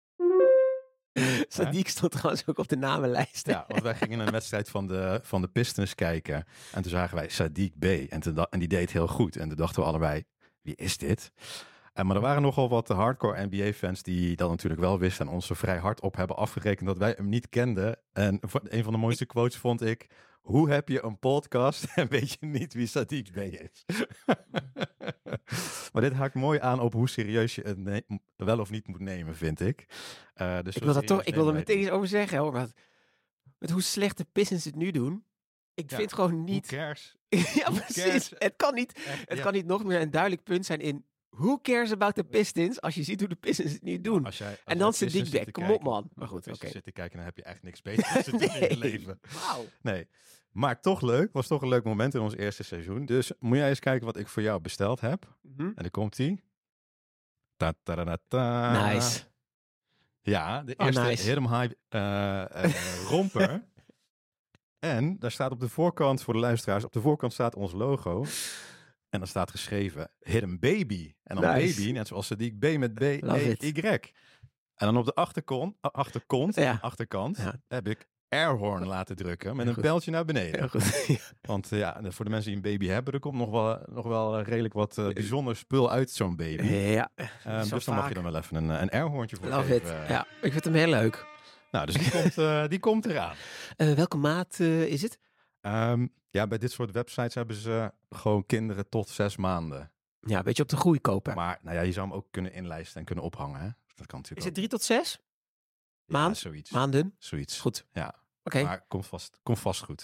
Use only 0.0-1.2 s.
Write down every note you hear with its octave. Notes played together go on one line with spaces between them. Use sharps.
F4
F#4
C5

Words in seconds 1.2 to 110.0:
Sadiq stond trouwens ook op de namenlijst. Ja, want wij gingen een wedstrijd van de, van de Pistons kijken. En toen zagen wij Sadiq B. En, toen, en die deed heel goed. En toen dachten we allebei, wie is dit? En, maar er waren nogal wat hardcore NBA-fans die dat natuurlijk wel wisten. En ons er vrij hard op hebben afgerekend dat wij hem niet kenden. En een van de mooiste quotes vond ik... Hoe heb je een podcast en weet je niet wie Sadiq B is? maar dit haakt mooi aan op hoe serieus je het wel of niet moet nemen, vind ik. Eh, dus Ik wil, dat toch, ik wil er meteen iets over zeggen hoor. Maar met hoe slecht de Pistons het nu doen. Ik Ja, vind gewoon niet. niet... Who cares? ja, who precies. cares? Het kan niet Echt, Het ja. kan niet nog meer een duidelijk punt zijn in who cares about the Pistons als je ziet hoe de Pistons het nu doen. Als jij, als En dan zit Bek, te kom op, man. Maar als goed, oké. zit te kijken, dan heb je echt niks beter te doen in je leven. Wauw. Nee, maar toch leuk. Was toch een leuk moment in ons eerste seizoen. Dus moet jij eens kijken wat ik voor jou besteld heb. Mhm. En dan komt die. Ta -ta -ta -ta. Nice. Ja, de Oh, eerste nice. Hidden High eh, eh, romper. en daar staat op de voorkant, voor de luisteraars, op de voorkant staat ons logo. En dan staat geschreven Hidden Baby. En dan Nice. baby, net zoals die B met B-E-Y. En dan op de achterkant, achterkant, Ja. achterkant Ja. heb ik airhorn laten drukken met een pijltje naar beneden. Want eh, ja, voor de mensen die een baby hebben, er komt nog wel, nog wel eh, redelijk wat eh, bijzonder spul uit zo'n baby. ja, Ehm, zo dus dan mag je dan wel even een, een airhorntje voor love it. geven. Ja, ik vind hem heel leuk. Nou, dus die komt, eh, die komt eraan. Eh, welke maat eh, is het? Ehm, ja, bij dit soort websites hebben ze gewoon kinderen tot zes maanden. Ja, een beetje op de groei kopen. Maar nou ja, je zou hem ook kunnen inlijsten en kunnen ophangen. Hè? Dat kan natuurlijk is het drie tot zes Ja, maand? zoiets. maanden? Zoiets. Goed. Ja, Oké, maar komt vast, komt vast goed.